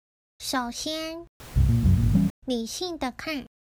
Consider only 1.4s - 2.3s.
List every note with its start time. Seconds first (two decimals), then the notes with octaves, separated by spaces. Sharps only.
1.55 F1 C2 G2
1.69 A#2
1.83 C2 F#2
1.97 G#1 A#2
2.13 E3 G3 A3 C#4